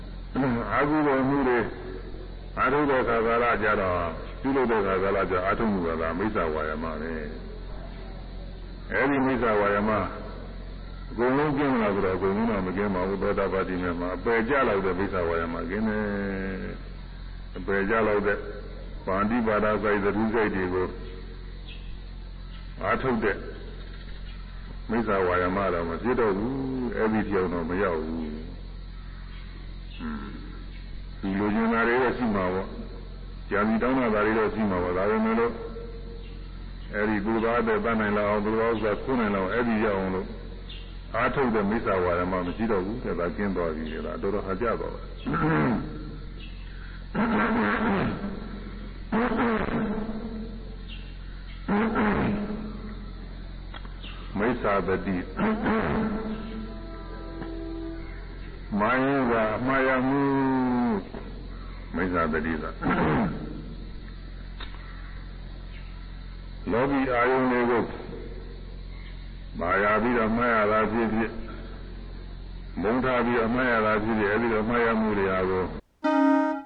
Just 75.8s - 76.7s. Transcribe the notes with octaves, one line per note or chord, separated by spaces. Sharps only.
C#4 D#4